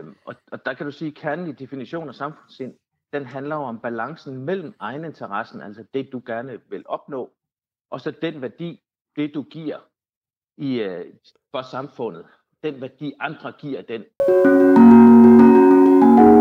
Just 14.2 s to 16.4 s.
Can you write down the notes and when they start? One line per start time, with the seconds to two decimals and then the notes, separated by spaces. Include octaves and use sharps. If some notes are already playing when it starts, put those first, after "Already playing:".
Already playing: C#5
14.28 F#4
14.45 C#4
14.60 F#4
14.76 A#3 A#5
14.91 F#4
15.07 A#3
15.24 F#4
15.39 C#4 A#5
15.55 F#4
15.71 C#4
15.86 F#4
16.02 A#3 G#5
16.17 D#4 G#4 F#5